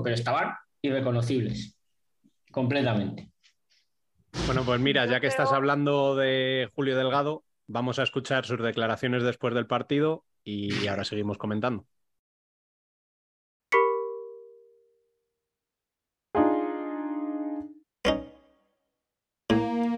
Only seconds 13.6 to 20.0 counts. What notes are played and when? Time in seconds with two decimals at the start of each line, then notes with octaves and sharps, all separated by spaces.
13.72 G4 A#4 B5 C#6 B6 C#7
16.35 D4 D#4 F4 G#4
18.05 B3 C#4 D#4
19.50 A2 A#3